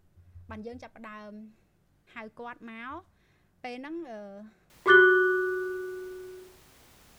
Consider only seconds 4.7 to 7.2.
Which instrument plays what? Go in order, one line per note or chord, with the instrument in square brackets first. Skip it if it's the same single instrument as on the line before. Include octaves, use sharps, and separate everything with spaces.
[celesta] F#4 G4 D6 F#6 A6 G7